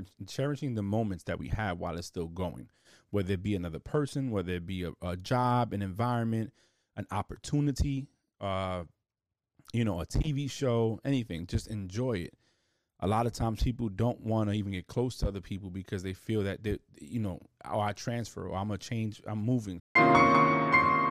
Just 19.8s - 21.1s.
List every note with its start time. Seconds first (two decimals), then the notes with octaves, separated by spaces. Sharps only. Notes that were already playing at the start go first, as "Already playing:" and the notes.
19.95 C3 D#3 A#3 C#4 F4 C6 C7
20.15 C#6 C#7
20.34 C#6 C#7
20.72 C6 C7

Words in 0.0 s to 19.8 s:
cherishing the moments that we have while it's still going, whether it be another person, whether it be a, a job, an environment, an opportunity, uh, you know, a TV show, anything. Just enjoy it. a lot of times people don't want to even get close to other people because they feel that they you know oh i transfer or i'm gonna change i'm moving